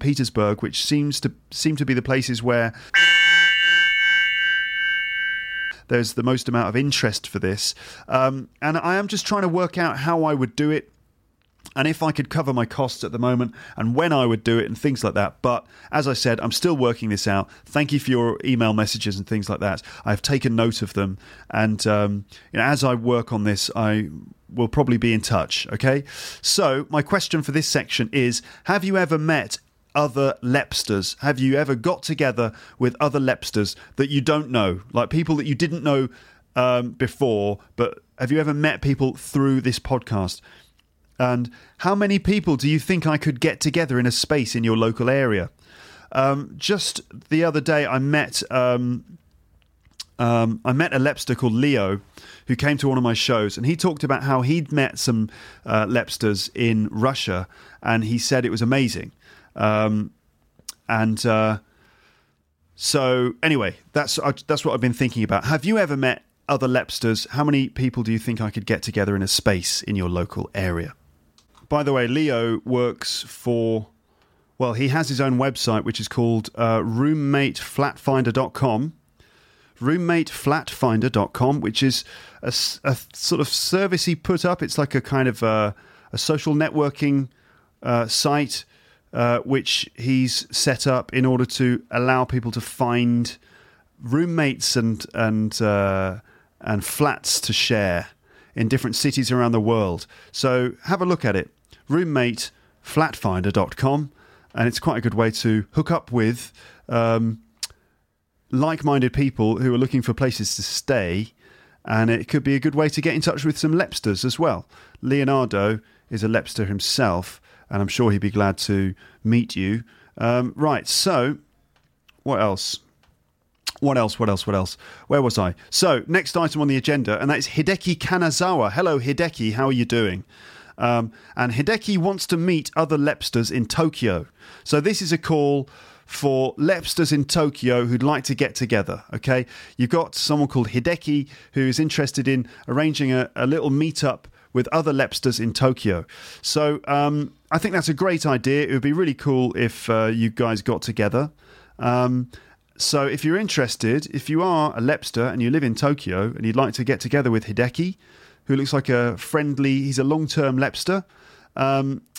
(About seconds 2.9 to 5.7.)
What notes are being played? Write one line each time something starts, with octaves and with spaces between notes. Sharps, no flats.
G6 A6 B6 C#7 F7 F#7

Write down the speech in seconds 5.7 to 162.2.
there's the most amount of interest for this. Um, and I am just trying to work out how I would do it. And if I could cover my costs at the moment and when I would do it and things like that. But as I said, I'm still working this out. Thank you for your email messages and things like that. I've taken note of them. And um, you know, as I work on this, I will probably be in touch. Okay. So, my question for this section is Have you ever met other Lepsters? Have you ever got together with other Lepsters that you don't know, like people that you didn't know um, before, but have you ever met people through this podcast? And how many people do you think I could get together in a space in your local area? Um, just the other day, I met um, um, I met a Lepster called Leo, who came to one of my shows, and he talked about how he'd met some uh, Lepsters in Russia, and he said it was amazing. Um, and uh, so, anyway, that's that's what I've been thinking about. Have you ever met other Lepsters? How many people do you think I could get together in a space in your local area? By the way, Leo works for. Well, he has his own website, which is called uh, roommateflatfinder.com roommateflatfinder.com, which is a, a, sort of service he put up. It's like a kind of a, a social networking uh, site uh, which he's set up in order to allow people to find roommates and and uh, and flats to share in different cities around the world. So have a look at it. Roommateflatfinder.com, and it's quite a good way to hook up with um, like-minded people who are looking for places to stay and it could be a good way to get in touch with some Lepsters as well. Leonardo is a Lepster himself, and I'm sure he'd be glad to meet you. Um, right, so what else? What else? What else? What else? Where was I? So, next item on the agenda, and that is Hideki Kanazawa. Hello, Hideki. How are you doing? Um, and Hideki wants to meet other Lepsters in Tokyo. So, this is a call for Lepsters in Tokyo who'd like to get together. Okay, you've got someone called Hideki who is interested in arranging a, a little meetup with other Lepsters in Tokyo. So um, I think that's a great idea. It would be really cool if uh, you guys got together. Um, so if you're interested, if you are a Lepster and you live in Tokyo and you'd like to get together with Hideki, who looks like a friendly, he's a long-term Lepster. Um,